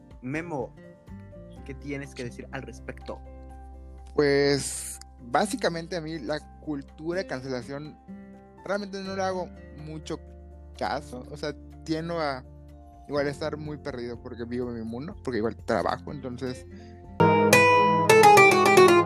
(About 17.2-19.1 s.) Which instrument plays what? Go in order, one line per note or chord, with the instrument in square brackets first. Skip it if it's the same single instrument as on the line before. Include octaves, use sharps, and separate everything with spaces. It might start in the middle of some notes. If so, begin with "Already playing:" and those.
Already playing: [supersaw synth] G#2 E3 G#3 [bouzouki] A#4
[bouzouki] B4
A4
G#4
G4
F#4
G4
F#4
F4